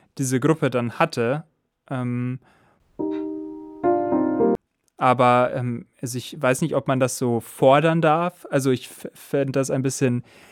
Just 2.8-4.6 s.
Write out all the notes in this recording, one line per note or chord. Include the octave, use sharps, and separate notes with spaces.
D#4 G4
D4 F4
C4 D#4
G3 A#3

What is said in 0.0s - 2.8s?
diese Gruppe dann hatte. Ähm,